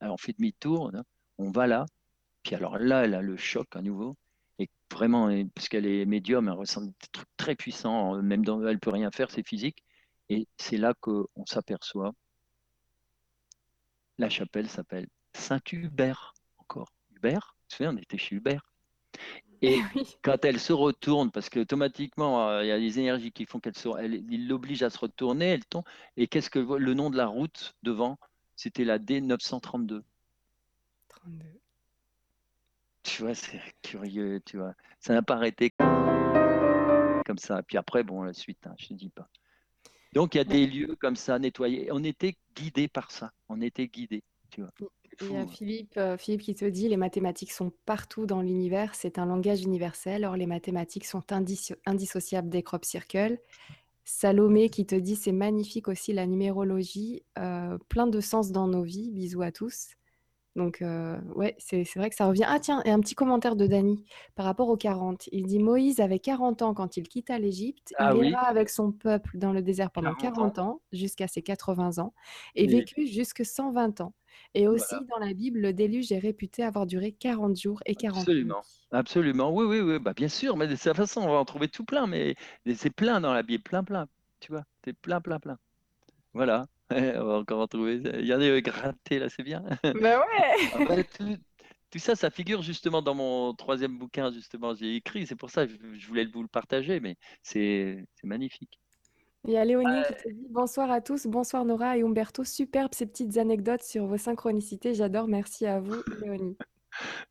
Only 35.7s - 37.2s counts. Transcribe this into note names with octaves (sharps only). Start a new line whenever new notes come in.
E2 C3 E3 G3 C4 C5
E4 E5
D#4 D#5
D4 D5
D4 D5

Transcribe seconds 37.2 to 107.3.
comme ça. Puis après, bon, la suite, hein, je ne dis pas. Donc, il y a des lieux comme ça nettoyés. On était guidés par ça. On était guidés, tu vois. Il y a Philippe, euh, Philippe qui te dit les mathématiques sont partout dans l'univers, c'est un langage universel. Or, les mathématiques sont indissociables des crop circles. Salomé qui te dit c'est magnifique aussi la numérologie, euh, plein de sens dans nos vies. Bisous à tous. Donc, euh, ouais, c'est vrai que ça revient. Ah, tiens, et un petit commentaire de Dany par rapport aux 40. Il dit Moïse avait 40 ans quand il quitta l'Égypte. il ira ah avec son peuple dans le désert pendant 40, ans, jusqu'à ses 80 ans, et vécu jusque 120 ans. Et aussi, dans la Bible, le déluge est réputé avoir duré 40 jours et 40 Absolument. Absolument. Oui, oui, oui. Bah, bien sûr, mais de toute façon, on va en trouver tout plein, mais c'est plein dans la Bible, plein, plein. Tu vois, c'est plein, plein, plein. Voilà. On va encore en trouver. Il y en a gratté là, c'est bien. Bah ouais. tout, ça, ça figure justement dans mon troisième bouquin, justement, j'ai écrit. C'est pour ça que je voulais vous le partager, mais c'est magnifique. Il y a Léonie qui te dit bonsoir à tous, bonsoir Nora et Umberto, superbe ces petites anecdotes sur vos synchronicités, j'adore, merci à vous Léonie.